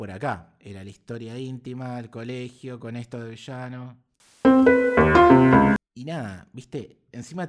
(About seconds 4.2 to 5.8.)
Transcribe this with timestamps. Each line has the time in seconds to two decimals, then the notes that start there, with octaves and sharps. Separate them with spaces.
4.45 C4
4.66 B4
4.97 D#2
5.15 F4
5.30 C3
5.53 C#2